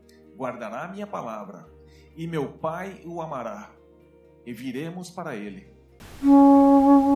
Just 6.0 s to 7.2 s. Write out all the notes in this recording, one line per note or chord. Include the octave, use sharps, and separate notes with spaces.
C#4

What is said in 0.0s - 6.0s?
guardará a minha palavra, e meu Pai o amará, e viremos para ele,